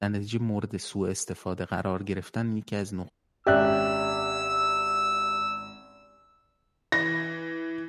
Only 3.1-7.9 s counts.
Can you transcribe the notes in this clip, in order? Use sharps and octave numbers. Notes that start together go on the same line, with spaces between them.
G#1 C#4 G4 D5 E5 E6 F#6
E3 A#6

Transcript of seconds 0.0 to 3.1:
در نتیجه مورد سوء استفاده قرار گرفتن یکی از